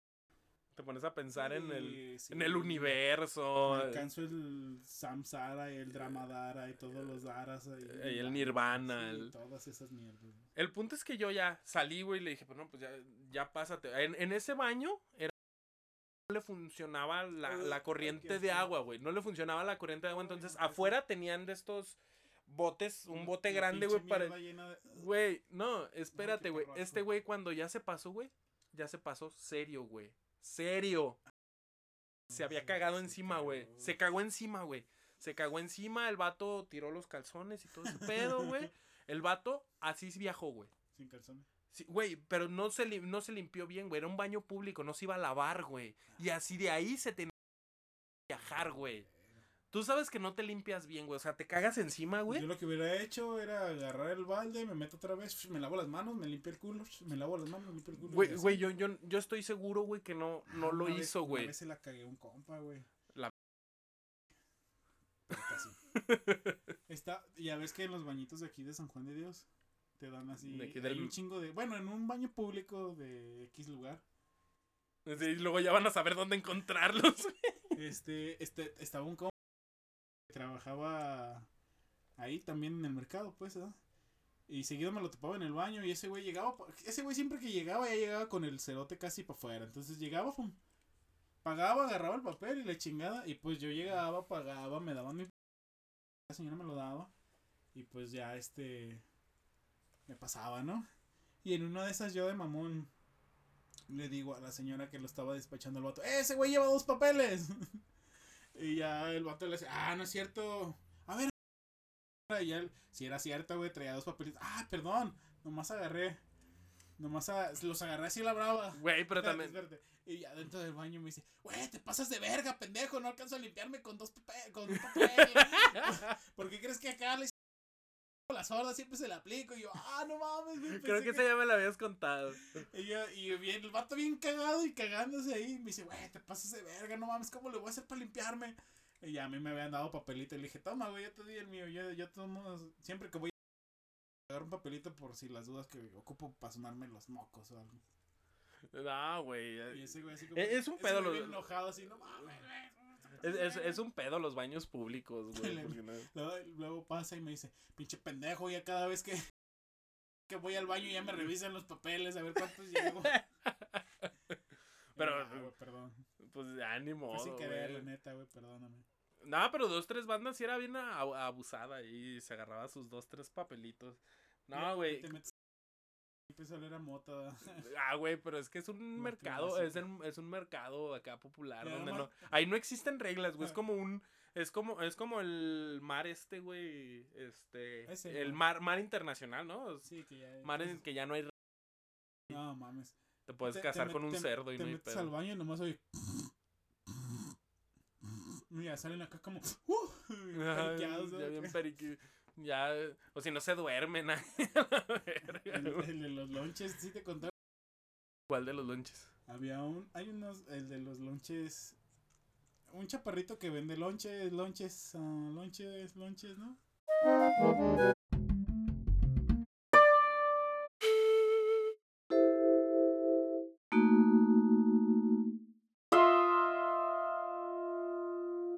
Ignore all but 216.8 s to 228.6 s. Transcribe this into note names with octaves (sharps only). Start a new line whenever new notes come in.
D#5
C4 D#4
F5
E3 G#3 A#3
D#2 G#3 D4
B2 G3 B4 G#5
E1
G3
A3
F1
F#1
C3
B1
A#3
D5
A4
E4 G4 A4 C5 E5
A3 A#3 D#4 F#4
F4 D#5 E5 C6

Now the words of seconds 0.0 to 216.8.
Te pones a pensar en el, Sí, en el universo. Alcanzo el Samsara y el Dramadara y todos los Daras. Y el Nirvana, Sí, el- todas esas mierdas. El punto es que yo ya salí, güey, y le dije, pues no, pues ya, ya pásate. En, en ese baño era no le funcionaba la, la corriente de agua, güey. No le funcionaba la corriente de agua. Entonces, afuera tenían de estos botes, un bote grande, güey, para. de- Güey, no, espérate, güey. Este güey, cuando ya se pasó, güey, ya se pasó serio, güey. Serio. Se había cagado encima, güey. Se cagó encima, güey. Se cagó encima, el vato tiró los calzones y todo ese pedo, güey. El vato así viajó, güey. Sin calzones. Sí, güey, pero no se, lim- no se limpió bien, güey. Era un baño público, no se iba a lavar, güey. Y así de ahí se tenía que viajar, güey. Tú sabes que no te limpias bien, güey. O sea, te cagas encima, Yo güey. lo que hubiera hecho era agarrar el balde, me meto otra vez, me lavo las manos, me limpio el culo, me lavo las manos, me limpio el culo. Güey, güey, yo, yo, yo estoy seguro, güey, que no, no Ah, lo una vez- hizo, güey. vez se la cagué a un compa, güey. La- Pero casi. Está, ya ves que en los bañitos de aquí de San Juan de Dios te dan así. De aquí hay del- un chingo de. Bueno, en un baño público de X lugar. Y luego ya van a saber dónde encontrarlos. Este, este, estaba un compa trabajaba ahí también en el mercado, pues, ¿verdad? Y seguido me lo topaba en el baño y ese güey llegaba, ese güey siempre que llegaba ya llegaba con el cerote casi para afuera. Entonces llegaba, pagaba, agarraba el papel y la chingada y pues yo llegaba, pagaba, me daban mi... La señora me lo daba y pues ya este... Me pasaba, ¿no? Y en una de esas yo de mamón le digo a la señora que lo estaba despachando el vato, "Eh, ese güey lleva dos papeles. y ya el vato le dice, ah, no es cierto. A ver. Y él, si era cierto, güey, traía dos papelitos. Ah, perdón, nomás agarré. Nomás a- los agarré así la brava. Güey, pero Espérate, también. espérate. Y ya dentro del baño me dice, güey, te pasas de verga, pendejo, no alcanzo a limpiarme con dos papeles, con un papel. ¿Por qué crees que acá le la sorda siempre se la aplico? Y yo, ah, no mames, güey. Creo que ese ya me lo habías contado. y, yo, y bien, el vato bien cagado y cagándose ahí. Me dice, güey, te pasas de verga, no mames, ¿cómo le voy a hacer para limpiarme? Y ya a mí me habían dado papelito. Y le dije, toma, güey, yo te di el mío. Yo, yo tomo, siempre que voy a agarrar un papelito por si las dudas que ocupo para sonarme los mocos o algo. No, güey. Y ese güey así como. Es- un pedo lo- enojado así, no mames, güey. Es, es, es un pedo los baños públicos, güey. No- Luego, luego pasa y me dice, pinche pendejo, ya cada vez que, que voy al baño ya me revisan los papeles a ver cuántos llevo. Pero- perdón. Pues ánimo. Fue sin querer, la neta, güey, perdóname. No, pero dos, tres bandas sí era bien abusada y se agarraba sus dos, tres papelitos. No, güey. Te metes. Empieza a oler a mota. Ah, güey, pero es que es un No, mercado, es, en- es un mercado acá popular Ya, donde no, ahí no existen reglas, güey, es Ah. como un, es como, es como el mar este, güey, este, Ese, el mar, mar internacional, ¿no? Sí, que ya. Mar en que ya no hay, No mames. te puedes Te- casar con un te- cerdo y no hay metes pedo. al baño y nomás oye. Mira, salen acá como. ¡Uh! Ajá, ya bien periqui- ya, o si no se duermen, El, de los lonches, sí te conté. ¿Cuál de los lonches? Había un. Hay unos. El de los lonches. Un chaparrito que vende lonches, lonches, ah, lonches, lonches, ¿no?